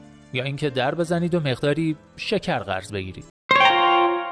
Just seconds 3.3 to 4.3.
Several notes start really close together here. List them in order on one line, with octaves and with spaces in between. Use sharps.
C5 C#5 G5 A#5 F4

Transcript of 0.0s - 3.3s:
یا اینکه در بزنید و مقداری شکر قرض بگیرید.